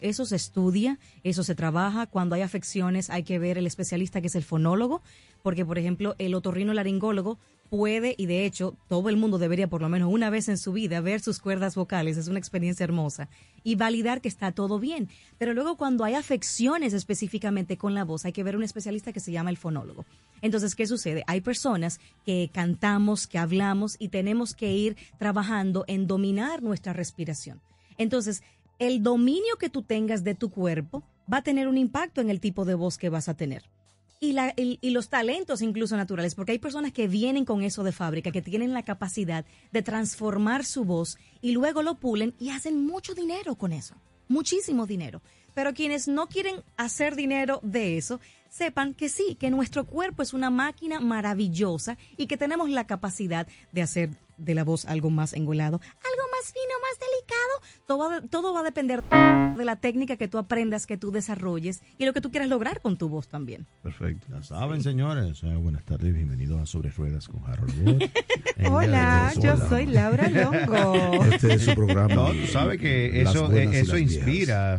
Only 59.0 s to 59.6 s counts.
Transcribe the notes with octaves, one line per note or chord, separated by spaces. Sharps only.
C#3 D#4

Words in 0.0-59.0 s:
Eso se estudia, eso se trabaja. Cuando hay afecciones hay que ver el especialista que es el fonólogo, porque por ejemplo el otorrino laringólogo puede, y de hecho todo el mundo debería por lo menos una vez en su vida ver sus cuerdas vocales, es una experiencia hermosa, y validar que está todo bien. Pero luego cuando hay afecciones específicamente con la voz, hay que ver un especialista que se llama el fonólogo. Entonces, ¿qué sucede? Hay personas que cantamos, que hablamos y tenemos que ir trabajando en dominar nuestra respiración. Entonces, el dominio que tú tengas de tu cuerpo va a tener un impacto en el tipo de voz que vas a tener y, los talentos incluso naturales, porque hay personas que vienen con eso de fábrica, que tienen la capacidad de transformar su voz y luego lo pulen y hacen mucho dinero con eso, muchísimo dinero. Pero quienes no quieren hacer dinero de eso, sepan que sí, que nuestro cuerpo es una máquina maravillosa y que tenemos la capacidad de hacer de la voz algo más engolado, algo más fino, más delicado. Todo va, todo va a depender